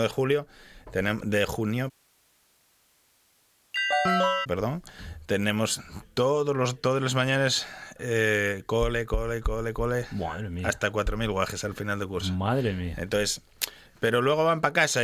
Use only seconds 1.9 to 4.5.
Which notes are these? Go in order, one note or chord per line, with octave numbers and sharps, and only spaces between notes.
G6 B6 F7
D5 F#5
F#3 F5 E6 B6
C#5 B5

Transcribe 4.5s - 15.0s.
perdón, tenemos todos los todas las mañanas eh, cole, cole, cole, cole, Madre mía. hasta 4.000 guajes al final del curso. Madre mía. Entonces, pero luego van para casa